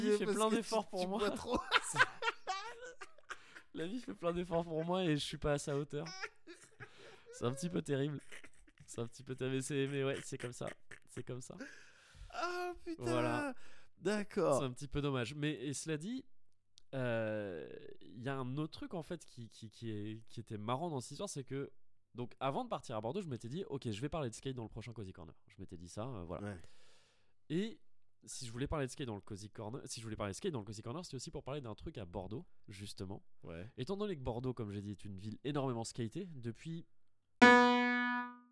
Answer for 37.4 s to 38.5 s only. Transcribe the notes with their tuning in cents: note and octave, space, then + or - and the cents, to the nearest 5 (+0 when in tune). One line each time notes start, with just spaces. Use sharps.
B3 -15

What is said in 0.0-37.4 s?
vie fait plein d'efforts pour moi. trop. La vie fait plein d'efforts pour moi et je suis pas à sa hauteur. C'est un petit peu terrible. C'est un petit peu terrible. Mais, c'est- ouais, c'est comme ça. C'est comme ça. Ah putain. Voilà. C'est D'accord. un petit peu dommage. Mais et cela dit, euh, il y a un autre truc en fait qui, qui, qui, est, qui était marrant dans cette histoire, c'est que donc avant de partir à Bordeaux, je m'étais dit ok, je vais parler de skate dans le prochain Cozy Corner. Je m'étais dit ça, euh, voilà. Ouais. Et si je voulais parler de skate dans le Cozy Corner, si je voulais parler de skate dans le Cozy Corner, c'était aussi pour parler d'un truc à Bordeaux, justement. Ouais. Étant donné que Bordeaux, comme j'ai dit, est une ville énormément skatée, depuis